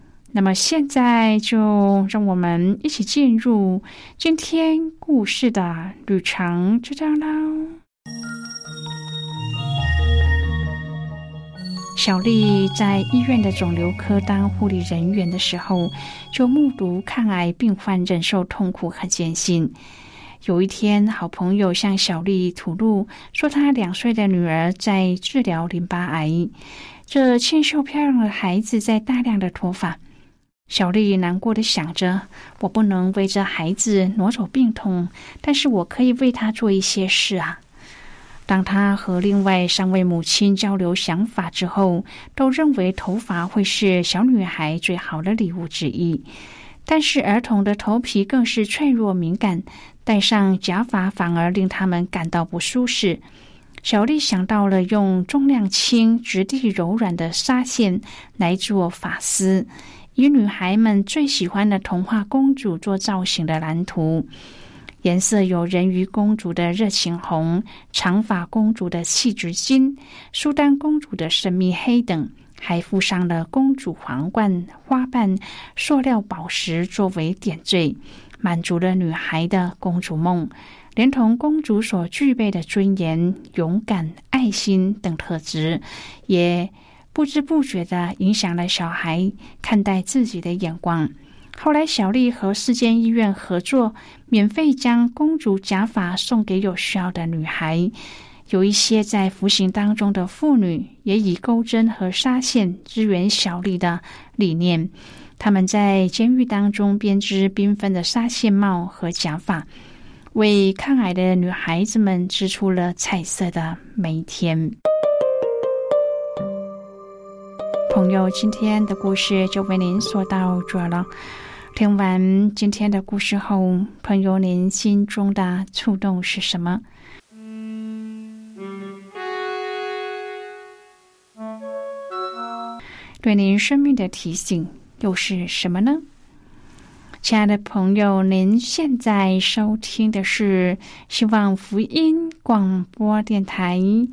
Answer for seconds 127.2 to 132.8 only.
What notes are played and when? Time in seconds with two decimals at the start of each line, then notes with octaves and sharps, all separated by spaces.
127.34 A3
128.57 G3
129.13 F#4 G#4
131.37 A3
131.62 C#5
132.11 F#4 E6
132.31 A#3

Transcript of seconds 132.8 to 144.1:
对您生命的提醒又是什么呢？亲爱的朋友，您现在收听的是希望福音广播电台